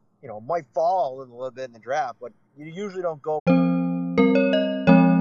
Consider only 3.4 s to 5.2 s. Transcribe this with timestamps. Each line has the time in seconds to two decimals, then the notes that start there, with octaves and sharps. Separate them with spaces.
3.47 F3 C4 C5
4.18 G3 C4 A#4
4.35 C#5
4.53 D#5
4.87 F3 G#3 C4 C#5